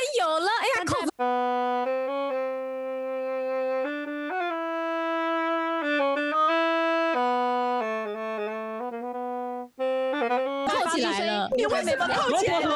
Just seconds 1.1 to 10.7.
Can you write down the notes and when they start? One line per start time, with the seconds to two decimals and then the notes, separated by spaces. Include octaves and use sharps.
1.19 B3
1.85 C4
2.08 C#4
2.30 C4
3.84 D4
4.06 D4
4.31 F#4
4.41 F4
4.50 E4
5.82 D4
6.00 C#4
6.16 D4
6.32 D#4
6.48 E4
7.15 B3
7.81 A3
8.06 G#3
8.15 A3
8.38 G#3
8.47 A3
8.80 B3
8.91 A#3
9.02 B3
9.13 B3
9.79 C4
10.13 D4
10.21 A#3
10.30 B3
10.37 C4
10.46 C#4